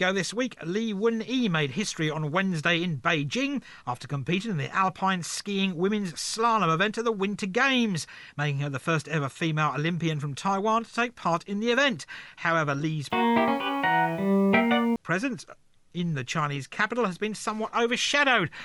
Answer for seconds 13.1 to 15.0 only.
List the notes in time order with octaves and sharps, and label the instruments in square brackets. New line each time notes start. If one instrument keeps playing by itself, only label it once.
[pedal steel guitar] A#3 F#4
E4 G4
C#4
G4 B4
E3 F#5 A#5
G3
A#3 E5 G5
D5 F#5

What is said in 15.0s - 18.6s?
presence in the Chinese capital has been somewhat overshadowed